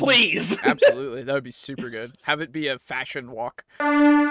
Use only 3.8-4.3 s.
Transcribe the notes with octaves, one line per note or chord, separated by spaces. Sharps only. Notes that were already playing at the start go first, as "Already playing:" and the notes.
Already playing: D4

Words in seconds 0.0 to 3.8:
please Absolutely. That would be super good. Have it be a fashion walk,